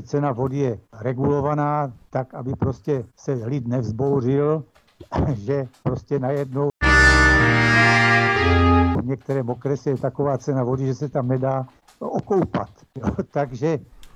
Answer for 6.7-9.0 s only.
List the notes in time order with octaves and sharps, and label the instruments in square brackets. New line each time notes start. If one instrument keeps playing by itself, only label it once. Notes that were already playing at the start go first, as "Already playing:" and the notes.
[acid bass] C2 [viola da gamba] D#3 G3 [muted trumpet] D4
[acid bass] A#2 [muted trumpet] A#3
[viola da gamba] F4 G4
[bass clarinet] F2 [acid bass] G#4